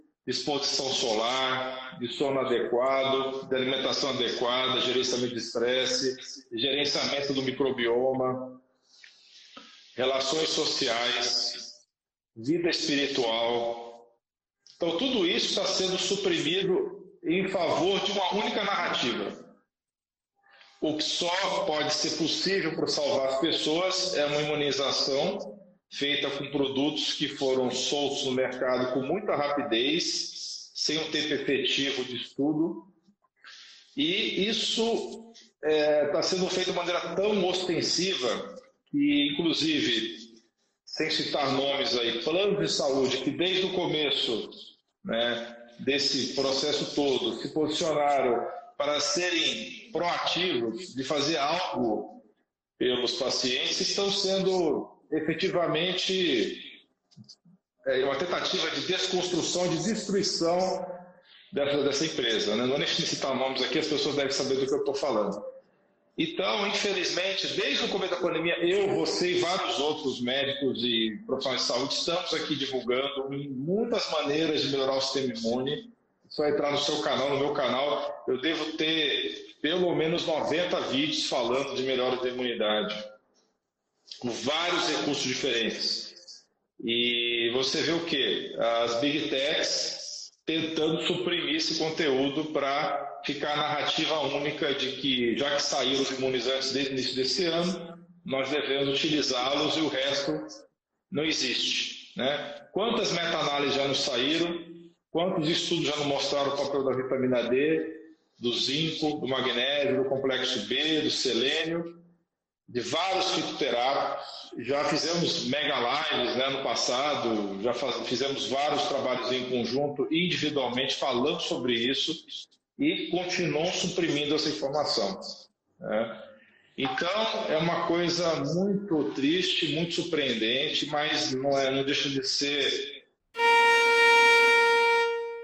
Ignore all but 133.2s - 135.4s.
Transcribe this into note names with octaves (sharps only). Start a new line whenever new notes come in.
A#4 A#5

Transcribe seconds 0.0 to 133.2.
de exposição solar, de sono adequado, de alimentação adequada, gerenciamento de estresse, gerenciamento do microbioma, relações sociais, vida espiritual, então, tudo isso está sendo suprimido em favor de uma única narrativa. O que só pode ser possível para salvar as pessoas é uma imunização feita com produtos que foram soltos no mercado com muita rapidez, sem um tempo efetivo de estudo. E isso está é, sendo feito de maneira tão ostensiva que, inclusive, sem citar nomes aí, planos de saúde que desde o começo né, desse processo todo se posicionaram para serem proativos de fazer algo pelos pacientes estão sendo efetivamente é, uma tentativa de desconstrução, de destruição dessa, dessa empresa. Né? Não vou nem citar nomes aqui, as pessoas devem saber do que eu estou falando. Então, infelizmente, desde o começo da pandemia, eu, você e vários outros médicos e profissionais de saúde estamos aqui divulgando muitas maneiras de melhorar o sistema imune. Só entrar no seu canal, no meu canal, eu devo ter pelo menos 90 vídeos falando de melhora da imunidade, com vários recursos diferentes. E você vê o que? As big techs tentando suprimir esse conteúdo para ficar a narrativa única de que, já que saíram os imunizantes desde o início desse ano, nós devemos utilizá-los e o resto não existe. Né? Quantas meta-análises já nos saíram? Quantos estudos já nos mostraram o papel da vitamina D, do zinco, do magnésio, do complexo B, do selênio? De vários fitoterápicos, já fizemos mega lives né, no passado, já faz, fizemos vários trabalhos em conjunto, individualmente, falando sobre isso e continuam suprimindo essa informação. Né? Então, é uma coisa muito triste, muito surpreendente, mas não, é, não deixa de ser